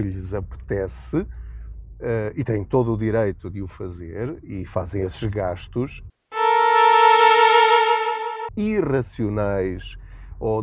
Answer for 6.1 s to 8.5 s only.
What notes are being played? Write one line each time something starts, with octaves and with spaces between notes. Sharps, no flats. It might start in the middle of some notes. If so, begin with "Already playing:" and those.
A4 A#4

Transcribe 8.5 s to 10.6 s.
irracionais ou